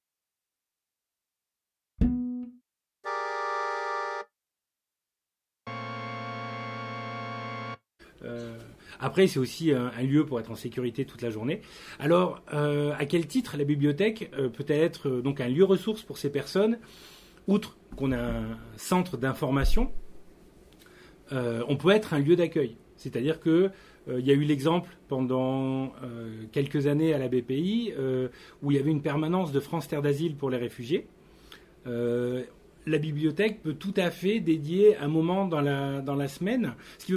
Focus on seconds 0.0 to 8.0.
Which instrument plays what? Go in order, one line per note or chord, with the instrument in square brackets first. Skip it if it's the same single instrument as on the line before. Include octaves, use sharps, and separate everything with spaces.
[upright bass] B3
[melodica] G4 G#4 A#4 D5
[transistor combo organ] A#2 A3 C4 C#5 F5 C#6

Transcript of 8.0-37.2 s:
Euh, après, c'est aussi un, lieu pour être en sécurité toute la journée. Alors, euh, à quel titre la bibliothèque euh, peut être donc un lieu ressource pour ces personnes Outre qu'on a un centre d'information, on peut être un lieu d'accueil. C'est-à-dire que il y a eu l'exemple pendant quelques années à la BPI où il y avait une permanence de France Terre d'Asile pour les réfugiés la bibliothèque peut tout à fait dédier un moment dans la, semaine, ce qui ne